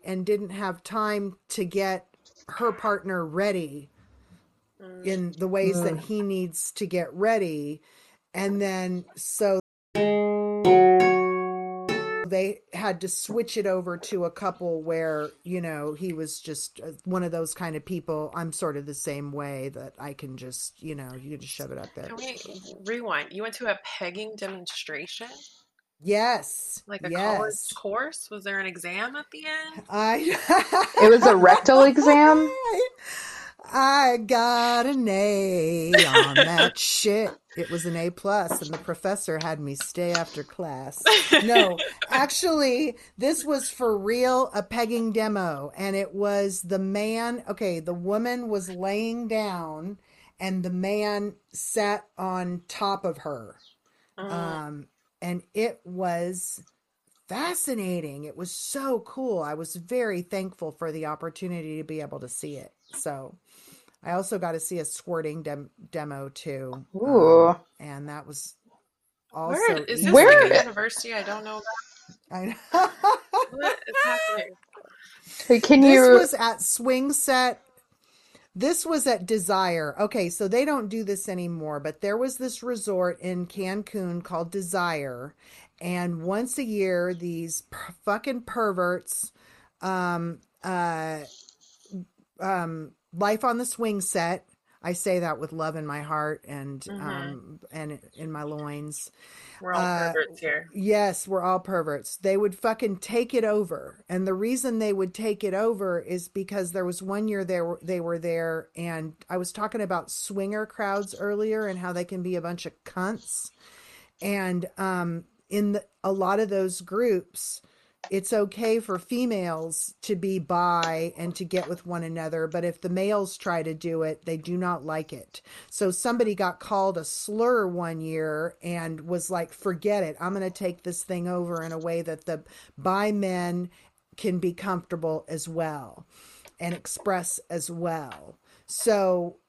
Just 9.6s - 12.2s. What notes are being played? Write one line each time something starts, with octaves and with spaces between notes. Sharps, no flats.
G#3
F#3
C#5
A4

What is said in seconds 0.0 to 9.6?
and didn't have time to get her partner ready Mm. in the ways that he needs to get ready and then so